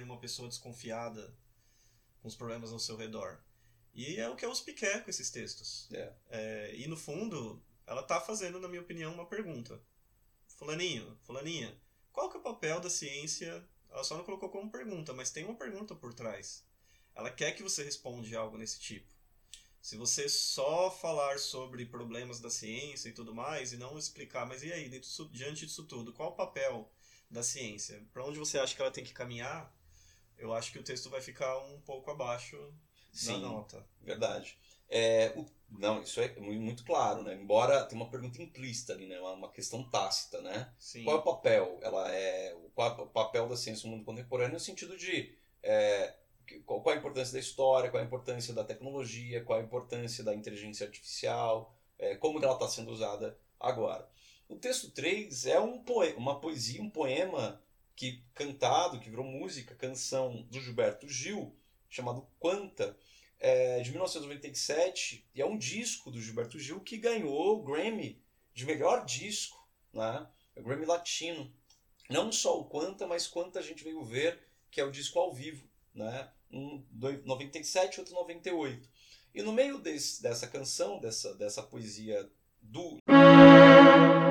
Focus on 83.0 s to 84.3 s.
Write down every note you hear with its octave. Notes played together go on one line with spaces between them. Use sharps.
E3 C#4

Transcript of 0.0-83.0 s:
uma pessoa desconfiada com os problemas ao seu redor. E é o que a USP quer com esses textos. Yeah. É, e no fundo, ela está fazendo, na minha opinião, uma pergunta. Fulaninho, fulaninha, qual que é o papel da ciência? Ela só não colocou como pergunta, mas tem uma pergunta por trás. Ela quer que você responda algo nesse tipo. Se você só falar sobre problemas da ciência e tudo mais e não explicar, mas e aí, diante disso tudo, qual o papel da ciência? Para onde você acha que ela tem que caminhar? Eu acho que o texto vai ficar um pouco abaixo Sim, da nota. Verdade. É, o, não, isso é muito claro, né? Embora tenha uma pergunta implícita ali, né? Uma, uma questão tácita, né? Sim. Qual é o papel? Ela é qual é o papel da ciência no mundo contemporâneo no sentido de é, qual, a importância da história, qual a importância da tecnologia, qual a importância da inteligência artificial, é, como ela está sendo usada agora. O texto 3 é um uma poesia, um poema que cantado, que virou música, canção do Gilberto Gil, chamado Quanta, é, de 1997, e é um disco do Gilberto Gil que ganhou o Grammy de melhor disco, né? o Grammy Latino. Não só o Quanta, mas Quanta a gente veio ver, que é o disco ao vivo, né? Um 97, outro 98. E no meio desse, dessa canção, dessa, dessa poesia do